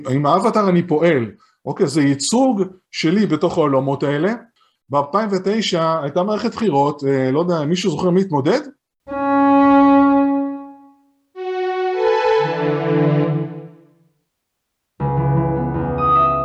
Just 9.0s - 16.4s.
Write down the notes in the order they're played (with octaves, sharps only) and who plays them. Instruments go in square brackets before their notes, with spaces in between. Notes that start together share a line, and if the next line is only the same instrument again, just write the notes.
[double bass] C#4
[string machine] F#4
A4 B4 G#5 A5
D3 E3
[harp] C#2
E3
E3
B3
E2
D#6
E5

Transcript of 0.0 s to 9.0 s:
עם האבטר אני פועל, אוקיי, זה ייצוג שלי בתוך העולמות האלה. ב-2009 הייתה מערכת בחירות, אה, לא יודע, מישהו זוכר מי התמודד?